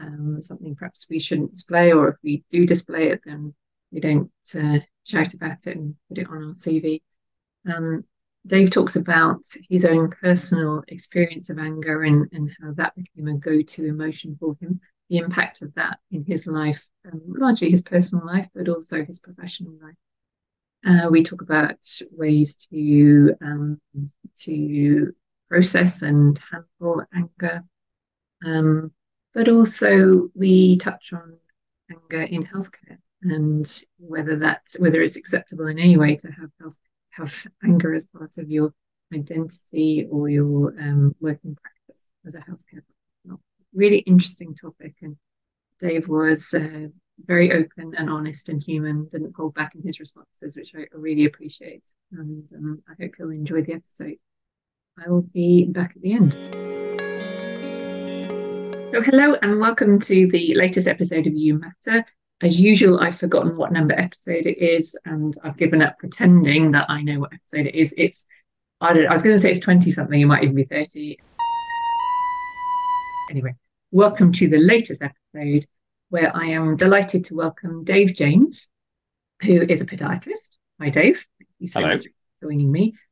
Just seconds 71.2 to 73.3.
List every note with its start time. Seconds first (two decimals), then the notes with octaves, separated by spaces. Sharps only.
71.39 A#5
71.70 A#5
71.99 B5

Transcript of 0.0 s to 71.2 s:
um, something perhaps we shouldn't display, or if we do display it, then we don't uh, shout about it and put it on our CV. Um, Dave talks about his own personal experience of anger and, and how that became a go to emotion for him, the impact of that in his life, um, largely his personal life, but also his professional life. Uh, we talk about ways to um, to process and handle anger, um, but also we touch on anger in healthcare and whether that whether it's acceptable in any way to have health have anger as part of your identity or your um, working practice as a healthcare professional. Really interesting topic, and Dave was uh, very open and honest and human. Didn't hold back in his responses, which I really appreciate. And um, I hope you'll enjoy the episode. I will be back at the end. So, hello and welcome to the latest episode of You Matter. As usual, I've forgotten what number episode it is, and I've given up pretending that I know what episode it is. It's I, don't, I was going to say it's 20 something, it might even be 30.